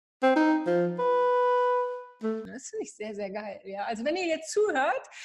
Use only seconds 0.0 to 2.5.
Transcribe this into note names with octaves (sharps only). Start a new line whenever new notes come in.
C4
D#4
F3
B4
A3